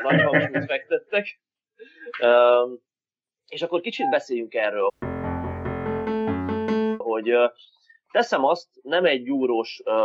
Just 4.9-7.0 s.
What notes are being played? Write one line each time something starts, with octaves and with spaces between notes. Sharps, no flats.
F1
F2
F1
F1
A3
A3
F#2
A3
A3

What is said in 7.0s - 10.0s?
hogy teszem azt, nem egy gyúrós